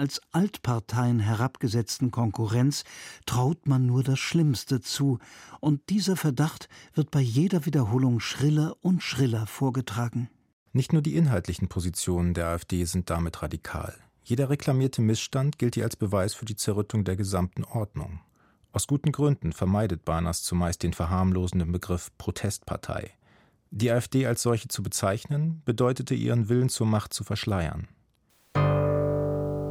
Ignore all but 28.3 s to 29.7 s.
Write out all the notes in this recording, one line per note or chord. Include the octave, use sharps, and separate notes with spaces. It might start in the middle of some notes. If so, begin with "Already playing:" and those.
G1 D4 C5 D#6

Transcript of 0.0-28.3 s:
als Altparteien herabgesetzten Konkurrenz traut man nur das Schlimmste zu, und dieser Verdacht wird bei jeder Wiederholung schriller und schriller vorgetragen. Nicht nur die inhaltlichen Positionen der AfD sind damit radikal. Jeder reklamierte Missstand gilt ihr als Beweis für die Zerrüttung der gesamten Ordnung. Aus guten Gründen vermeidet Barners zumeist den verharmlosenden Begriff Protestpartei. Die AfD als solche zu bezeichnen, bedeutete ihren Willen zur Macht zu verschleiern.